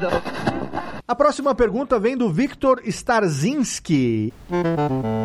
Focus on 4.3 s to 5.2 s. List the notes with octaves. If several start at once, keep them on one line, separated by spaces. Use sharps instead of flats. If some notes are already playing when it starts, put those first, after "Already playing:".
F3
E3
D3
C3
A2